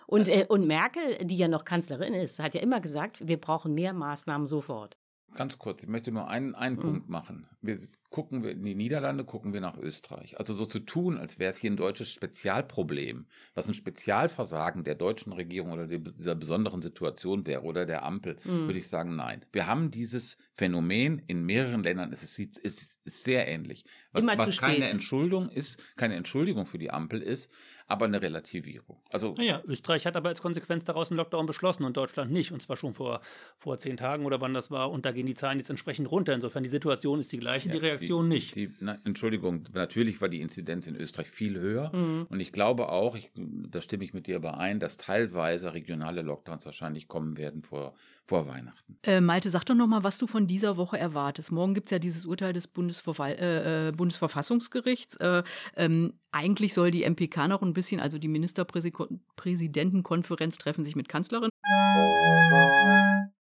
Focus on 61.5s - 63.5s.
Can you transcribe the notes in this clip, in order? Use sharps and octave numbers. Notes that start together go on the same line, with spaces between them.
G3 G#5
E2
E3
C#3
G3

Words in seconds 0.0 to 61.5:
Und, äh, und Merkel, die ja noch Kanzlerin ist, hat ja immer gesagt, wir brauchen mehr Maßnahmen sofort. Ganz kurz, ich möchte nur einen, einen Punkt machen. Wir gucken wir in die Niederlande, gucken wir nach Österreich. Also so zu tun, als wäre es hier ein deutsches Spezialproblem, was ein Spezialversagen der deutschen Regierung oder die- dieser besonderen Situation wäre oder der Ampel, würde ich sagen, nein. Wir haben dieses Phänomen in mehreren Ländern. Es ist, es ist sehr ähnlich. Was, was keine. Entschuldigung ist, keine Entschuldigung für die Ampel ist, aber eine Relativierung. Also Naja, Österreich hat aber als Konsequenz daraus einen Lockdown beschlossen und Deutschland nicht. Und zwar schon vor, vor zehn Tagen oder wann das war. Und da gehen die Zahlen jetzt entsprechend runter. Insofern die Situation ist die gleiche, die Reaktion die, nicht. Die, na, Entschuldigung, natürlich war die Inzidenz in Österreich viel höher. Mhm. Und ich glaube auch, ich, da stimme ich mit dir überein, dass teilweise regionale Lockdowns wahrscheinlich kommen werden vor, vor Weihnachten. Äh, Malte, sag doch noch mal, was du von dieser Woche erwartest. Morgen gibt's ja dieses Urteil des Bundesverfall äh, äh, Bundesverfassungsgerichts. Äh, ähm, eigentlich soll die MPK noch ein bisschen, also die Ministerpräsidentenkonferenz treffen sich mit Kanzlerin